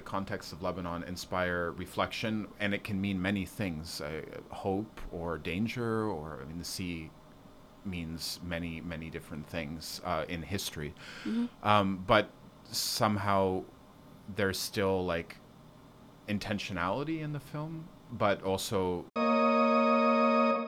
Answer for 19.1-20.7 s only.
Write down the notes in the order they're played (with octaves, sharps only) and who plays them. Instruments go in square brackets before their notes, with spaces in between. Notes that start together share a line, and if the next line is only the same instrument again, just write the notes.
[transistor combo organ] A#3 C#5 D#5 D#6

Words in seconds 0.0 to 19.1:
context of Lebanon, inspire reflection, and it can mean many things: uh, hope or danger, or I mean, the sea means many many different things uh, in history. Um, but somehow there's still like intentionality in the film, but also